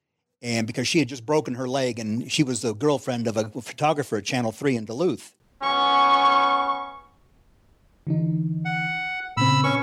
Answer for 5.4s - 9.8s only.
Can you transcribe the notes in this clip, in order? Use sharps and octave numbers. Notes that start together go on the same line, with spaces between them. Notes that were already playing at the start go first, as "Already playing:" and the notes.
B3 C#4 C#6
D3 E3 D#4
F#5
A#2 C#3 C4 B5 E6
C#4 B4 C#6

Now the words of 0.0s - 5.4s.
And because she had just broken her leg and she was the girlfriend of a photographer at Channel 3 in Duluth.